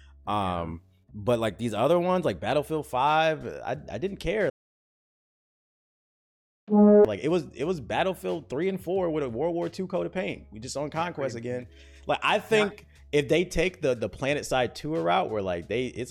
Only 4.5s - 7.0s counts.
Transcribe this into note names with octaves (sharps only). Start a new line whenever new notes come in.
G#3